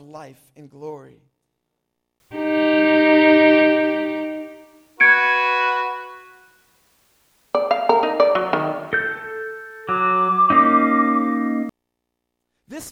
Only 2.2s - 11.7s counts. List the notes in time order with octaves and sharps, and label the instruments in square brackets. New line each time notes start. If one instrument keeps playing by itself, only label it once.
[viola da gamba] D#4 G4
[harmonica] F#4 B4 [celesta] G#6 C#7 D7
[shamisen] D5
F5
A#4
D#4
D5
F#3
D#3
[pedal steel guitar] A4 G6
[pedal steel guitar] F#3 [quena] D6
[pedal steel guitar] A#3 C#4 D#4